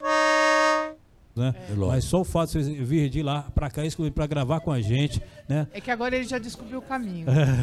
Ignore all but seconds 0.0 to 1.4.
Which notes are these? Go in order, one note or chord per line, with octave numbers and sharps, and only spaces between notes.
D#4 C#5